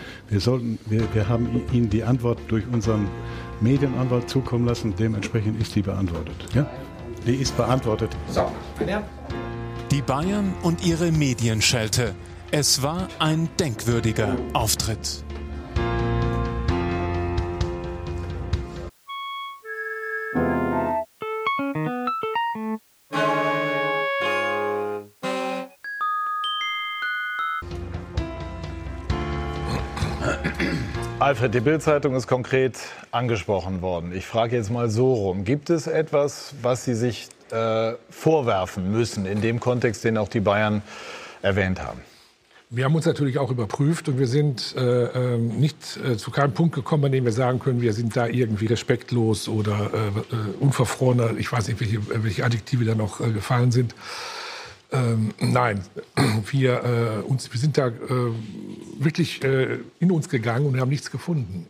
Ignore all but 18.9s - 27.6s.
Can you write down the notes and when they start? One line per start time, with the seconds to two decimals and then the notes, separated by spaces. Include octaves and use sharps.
19.09 C#6
19.65 A4 G#6
20.35 E2 C3 G#3 B3 F4
20.71 D#4 E5 A5
21.22 A4
21.47 C#6
21.59 C#4
21.75 D#3
21.86 B3
22.07 E6
22.23 A4
22.35 A#5
22.55 A3
23.13 D3 D#3 G#3 C#4 C#5
24.21 G#2 F4 G#4
25.23 F#3 C4
25.84 G#6
26.01 D#6
26.27 D#6
26.44 G7
26.61 C7
27.02 F#6
27.39 E6